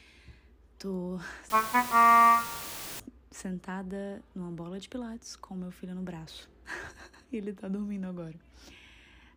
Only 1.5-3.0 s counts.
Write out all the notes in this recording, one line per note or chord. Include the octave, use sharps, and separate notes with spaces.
A3
B3
A#3